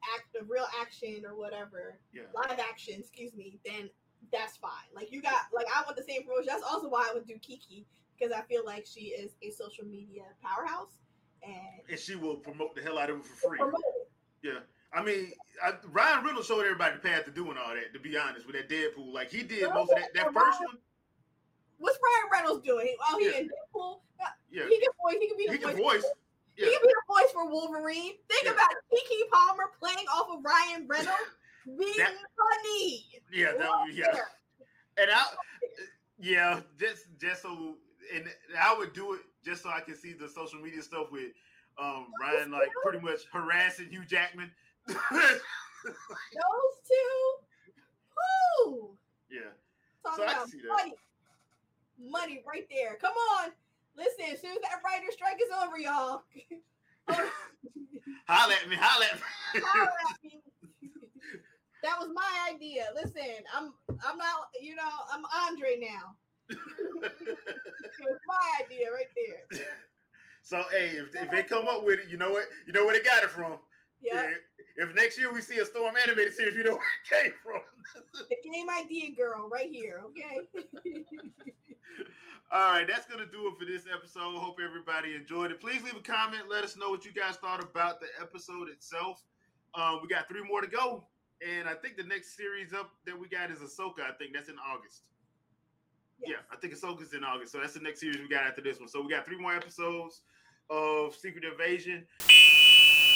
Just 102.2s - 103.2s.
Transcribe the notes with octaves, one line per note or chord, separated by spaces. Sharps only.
D#7 E7 F#7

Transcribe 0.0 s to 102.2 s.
act of real action or whatever, yeah. live action, excuse me, then that's fine. Like you got, like I want the same promotion. That's also why I would do Keke because I feel like she is a social media powerhouse and And she will promote the hell out of it for free. it. Yeah. I mean, I, Ryan Reynolds showed everybody the path to doing all that. To be honest, with that Deadpool, like he did most of that. That first one, What's Ryan Reynolds doing? Oh, he Yeah. in Deadpool. Uh, yeah, He can voice. He can be the he can voice. voice. He can be the voice for Wolverine. Think Yeah. about Keke Palmer playing off of Ryan Reynolds being That- funny. yeah, that would be, yeah. And I, yeah, just just so, and I would do it just so I can see the social media stuff with um Ryan, like pretty much harassing Hugh Jackman. Those two. Whoo! yeah, Talking So I can see that. Money right there. Come on. Listen, as soon as that writer strike is over, y'all. holla at me, holla at me. holler at me. that was my idea. Listen, I'm I'm not, you know, I'm Andre now. it was my idea right there. So hey, if, if they come up with it, you know what? You know where they got it from. Yeah. If next year we see a Storm animated series, you know where it came from. the game idea girl right here, okay? All right, that's gonna do it for this episode. Hope everybody enjoyed it. Please leave a comment. Let us know what you guys thought about the episode itself. Um, we got three more to go, and I think the next series up that we got is Ahsoka. I think that's in August. Yes. Yeah, I think Ahsoka's in August, so that's the next series we got after this one. So we got three more episodes of Secret Invasion.